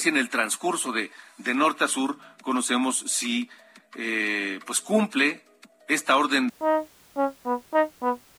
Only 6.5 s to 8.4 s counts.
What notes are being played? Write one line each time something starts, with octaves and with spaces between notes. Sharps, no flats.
D#4
C#4
B3
D#4
B3